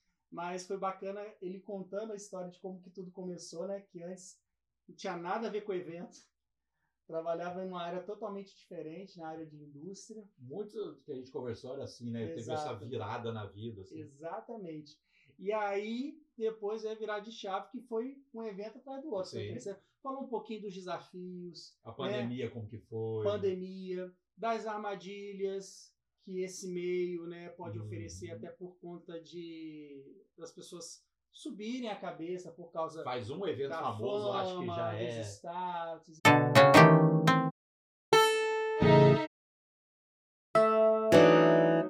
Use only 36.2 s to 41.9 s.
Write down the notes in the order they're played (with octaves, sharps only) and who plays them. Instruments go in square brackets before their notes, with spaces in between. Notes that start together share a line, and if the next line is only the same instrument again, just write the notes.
[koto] B2 D3 A4
C#3 C#4 F#4
D#3 E3 A3 G4
C4
[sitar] A4
[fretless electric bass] A1 [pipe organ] C#3 G#4 [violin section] D#4 E5
[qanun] A3 [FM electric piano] E5
[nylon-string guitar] E3 D4 [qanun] F#3 D#4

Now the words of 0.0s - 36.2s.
mas foi bacana ele contando a história de como que tudo começou, né, que antes não tinha nada a ver com o evento, trabalhava em uma área totalmente diferente, na área de indústria. Muito que a gente conversou era assim, né? Teve essa Exato. virada na vida, assim. Exatamente. E aí, depois vai virar de chave, que foi um evento atrás do outro. Crescendo. Falou um pouquinho dos desafios, A pandemia, como que foi. pandemia, das armadilhas que esse meio né, pode Uhum. oferecer até por conta de das pessoas subirem a cabeça por causa Faz um evento famoso, eu acho que fama, já é. status.